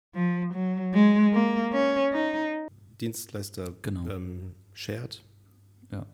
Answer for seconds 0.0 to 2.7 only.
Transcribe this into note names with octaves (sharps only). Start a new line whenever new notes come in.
F3
F#3
G#3
A#3
C#4
D#4